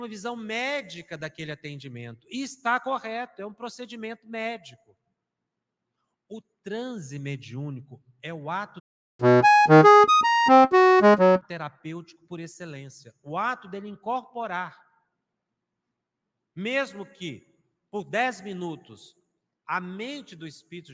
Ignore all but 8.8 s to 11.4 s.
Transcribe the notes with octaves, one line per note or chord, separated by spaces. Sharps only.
B2
G#5
D#3
G#4
D#6
A#5
C4
F#4
G#3
F#3